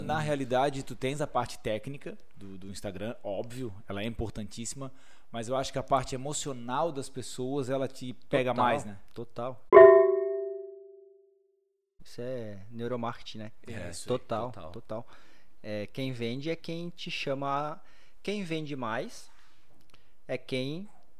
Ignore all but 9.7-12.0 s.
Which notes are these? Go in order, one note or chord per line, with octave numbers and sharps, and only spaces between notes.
F#4 G4 E5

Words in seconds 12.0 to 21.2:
Isso é neuromarketing, né? É, isso aí, total, total. total. É, quem vende é quem te chama. Quem vende mais é quem